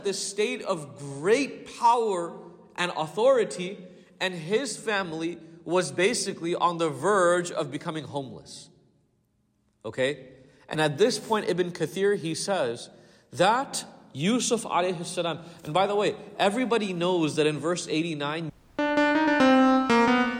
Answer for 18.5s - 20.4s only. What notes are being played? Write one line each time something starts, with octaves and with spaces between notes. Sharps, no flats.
D4
D4
D#4
D4
C4
A#3
B3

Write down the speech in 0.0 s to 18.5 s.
this state of great power and authority, and his family was basically on the verge of becoming homeless. Okay? And at this point, Ibn Kathir, he says that Yusuf alayhi salam, and by the way, everybody knows that in verse 89,